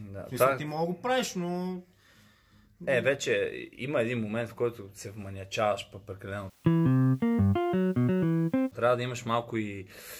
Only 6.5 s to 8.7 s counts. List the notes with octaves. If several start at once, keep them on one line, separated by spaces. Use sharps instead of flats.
E3
C3
A#3
G2
F4
F#3
B2
F#3
E3
C4